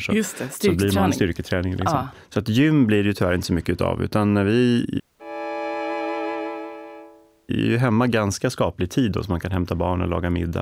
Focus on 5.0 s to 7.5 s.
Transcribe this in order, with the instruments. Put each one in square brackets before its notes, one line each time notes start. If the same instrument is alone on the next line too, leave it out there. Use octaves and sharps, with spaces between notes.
[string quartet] E4 A4 D5 G#5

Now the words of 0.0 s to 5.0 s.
Så, Just det, så blir man styrketräning. Liksom. Ja. Så att gym blir det ju tyvärr inte så mycket utav, utan vi